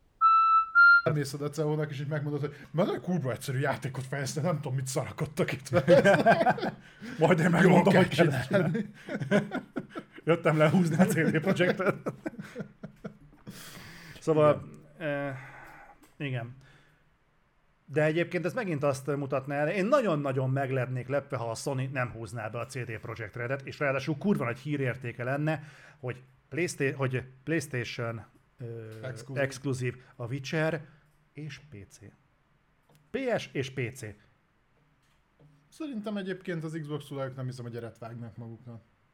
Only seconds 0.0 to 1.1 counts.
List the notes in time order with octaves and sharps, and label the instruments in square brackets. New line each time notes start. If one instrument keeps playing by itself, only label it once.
[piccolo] E6
F6